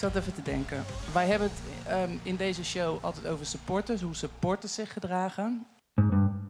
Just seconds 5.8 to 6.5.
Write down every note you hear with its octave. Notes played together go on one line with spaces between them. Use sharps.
G#2
G2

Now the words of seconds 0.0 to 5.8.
zat even te denken. Wij hebben het um, in deze show altijd over supporters, hoe supporters zich gedragen.